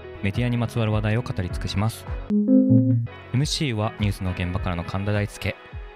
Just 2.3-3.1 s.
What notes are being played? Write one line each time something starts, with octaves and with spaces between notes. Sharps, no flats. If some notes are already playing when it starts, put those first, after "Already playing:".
Already playing: G#3
C4
A#2